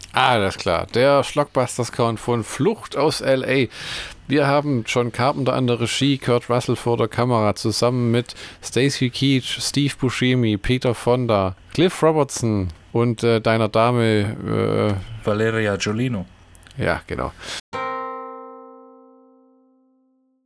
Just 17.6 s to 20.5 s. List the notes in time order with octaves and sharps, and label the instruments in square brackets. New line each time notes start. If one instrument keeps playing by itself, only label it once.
[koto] C4 A#4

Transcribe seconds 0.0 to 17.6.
Ah, das ist klar. Der Schlockbusters-Count von Flucht aus L.A. Wir haben John Carpenter an der Regie, Kurt Russell vor der Kamera, zusammen mit Stacey Keach, Steve Buscemi, Peter Fonda, Cliff Robertson und äh, deiner Dame äh, Valeria Giolino. Ja, genau.